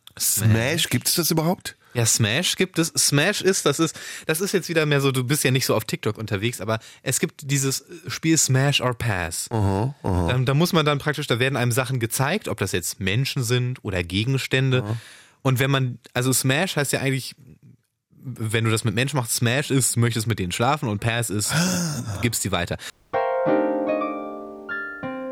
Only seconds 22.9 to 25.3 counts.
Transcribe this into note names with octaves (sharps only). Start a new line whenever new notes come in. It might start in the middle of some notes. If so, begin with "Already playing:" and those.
A#4 C5 C#5 E5 F5 G5
A3 C4 D4 D#4 G4 A#4
C#5 D#5
D6
F6 G#6 A6
C4